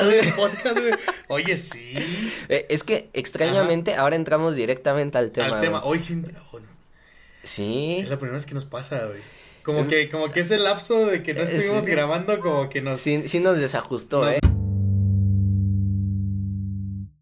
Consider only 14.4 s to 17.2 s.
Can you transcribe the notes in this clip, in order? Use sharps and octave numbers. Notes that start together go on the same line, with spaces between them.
D2 G2